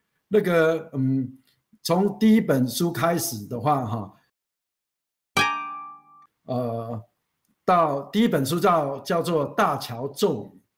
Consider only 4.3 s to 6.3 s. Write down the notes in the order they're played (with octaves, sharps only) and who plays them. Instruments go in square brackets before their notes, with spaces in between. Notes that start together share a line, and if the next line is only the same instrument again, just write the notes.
[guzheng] G5 G#5 A#5 [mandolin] D6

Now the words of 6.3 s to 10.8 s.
呃，到第一本书叫叫做《大桥咒语》